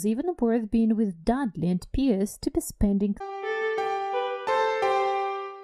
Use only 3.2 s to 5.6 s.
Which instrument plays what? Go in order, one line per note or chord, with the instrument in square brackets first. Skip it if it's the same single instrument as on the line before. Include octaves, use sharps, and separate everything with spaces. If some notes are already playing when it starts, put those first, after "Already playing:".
Already playing: [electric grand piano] G4 G5
[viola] A4
[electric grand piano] G4 G5
[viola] B4
[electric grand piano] A4 A5 [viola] C5
[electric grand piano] G4 G5 [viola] C5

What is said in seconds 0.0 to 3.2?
even worth being with Dudley and Pierce to be spending